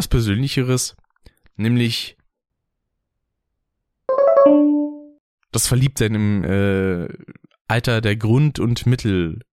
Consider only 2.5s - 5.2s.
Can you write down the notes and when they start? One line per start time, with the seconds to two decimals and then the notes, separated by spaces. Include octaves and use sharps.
4.09 C5
4.18 C#5
4.27 E5
4.37 C#5
4.46 D4